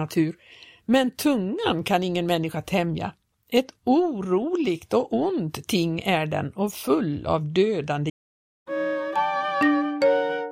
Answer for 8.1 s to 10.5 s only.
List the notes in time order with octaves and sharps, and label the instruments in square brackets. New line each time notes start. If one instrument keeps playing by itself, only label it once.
[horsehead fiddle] D#4 C#5
[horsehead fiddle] D5 G5 [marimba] A5
[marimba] D4 A#6
[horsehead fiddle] A#4 F#5 [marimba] C#5